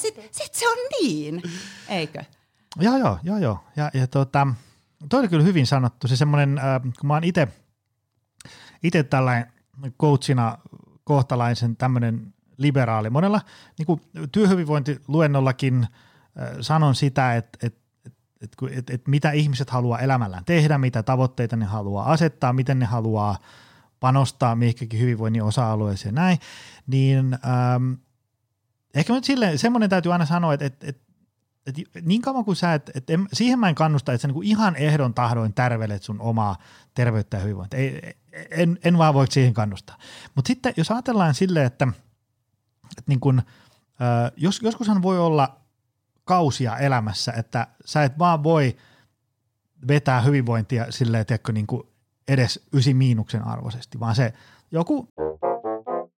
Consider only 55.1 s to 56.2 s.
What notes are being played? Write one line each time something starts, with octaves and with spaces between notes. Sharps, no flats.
D#2
C#3 F3 A#3
A2
F3 G#3 B3